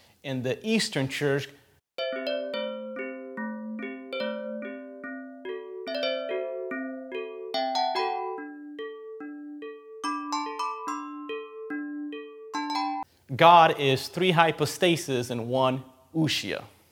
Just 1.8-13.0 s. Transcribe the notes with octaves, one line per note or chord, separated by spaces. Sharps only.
C5 E5
C4 G4
D5
A3 C5
C4 G4
A3
C4 G4
C5
A3 D5
C4 G4
C4
F#4 A4
C4 E5
D5
C5 E5
F#4 A4
C4
F#4 A4
C4 E5 G5
F#5 A5
F#4 A4 G5 B5
D4
A4
D4
A4
D4 B5 D6
A5 C6
A4
B5 D6
D4 C6 E6
A4
D4
A4
D4 A5 C6
A5
G5 B5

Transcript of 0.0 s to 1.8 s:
In the Eastern church,